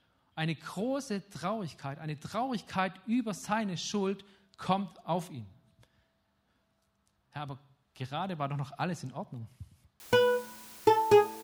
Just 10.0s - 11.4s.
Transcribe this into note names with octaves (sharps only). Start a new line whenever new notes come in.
B4
A4
G#4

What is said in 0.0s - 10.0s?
eine große Traurigkeit, eine Traurigkeit über seine Schuld kommt auf ihn. Ja, aber gerade war doch noch alles in Ordnung.